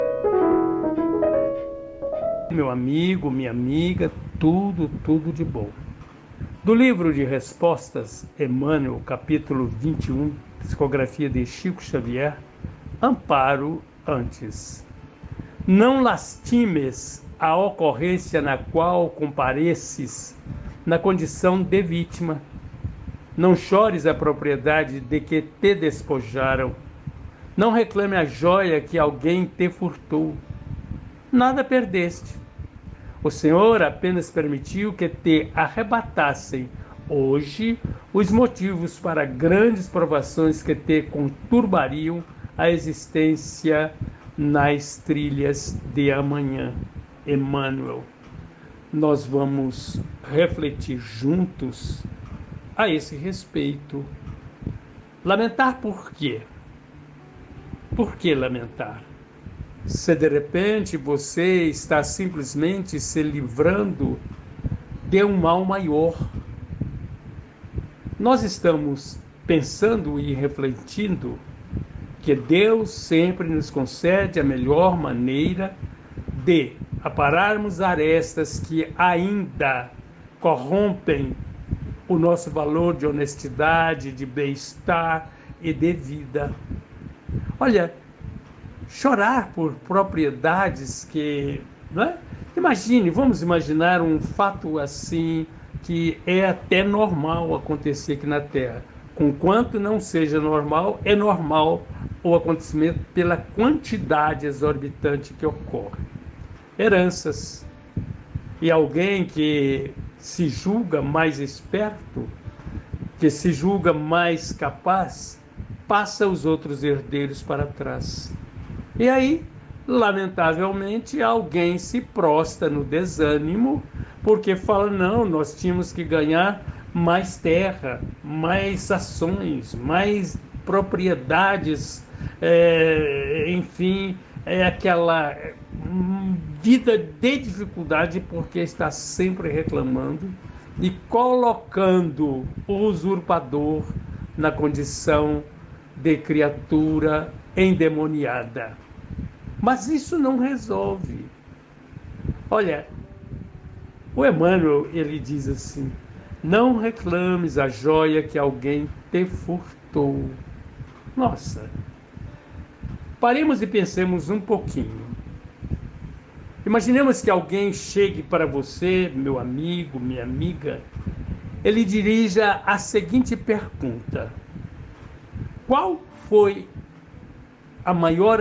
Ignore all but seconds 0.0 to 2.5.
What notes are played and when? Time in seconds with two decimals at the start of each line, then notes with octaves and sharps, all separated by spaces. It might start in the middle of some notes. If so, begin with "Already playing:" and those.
Already playing: B4 C#5 D#5
0.24 G#4
0.33 F#4
0.41 E4
0.50 F#4
0.83 D#4
0.97 E4
1.13 G#4
1.22 D#5
1.33 C#5
2.02 C#5
2.12 D#5
2.22 E5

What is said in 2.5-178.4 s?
meu amigo, minha amiga, tudo, tudo de bom. Do livro de respostas, Emmanuel, capítulo 21, psicografia de Chico Xavier, Amparo antes. Não lastimes a ocorrência na qual compareces na condição de vítima. Não chores a propriedade de que te despojaram. Não reclame a joia que alguém te furtou. Nada perdeste. O Senhor apenas permitiu que te arrebatassem hoje os motivos para grandes provações que te conturbariam a existência nas trilhas de amanhã. Emmanuel nós vamos refletir juntos a esse respeito. Lamentar por quê? Por que lamentar? Se de repente você está simplesmente se livrando de um mal maior. Nós estamos pensando e refletindo que Deus sempre nos concede a melhor maneira de apararmos arestas que ainda corrompem o nosso valor de honestidade, de bem-estar e de vida. Olha, chorar por propriedades que. Não é? Imagine, vamos imaginar um fato assim que é até normal acontecer aqui na Terra. Conquanto não seja normal, é normal o acontecimento pela quantidade exorbitante que ocorre heranças. E alguém que se julga mais esperto, que se julga mais capaz, passa os outros herdeiros para trás. E aí, lamentavelmente, alguém se prosta no desânimo, porque fala: não, nós tínhamos que ganhar mais terra, mais ações, mais propriedades, é, enfim, é aquela vida de dificuldade porque está sempre reclamando e colocando o usurpador na condição de criatura endemoniada. Mas isso não resolve. Olha, o Emmanuel ele diz assim: não reclames a joia que alguém te furtou. Nossa, paremos e pensemos um pouquinho. Imaginemos que alguém chegue para você, meu amigo, minha amiga, ele dirija a seguinte pergunta: Qual foi a maior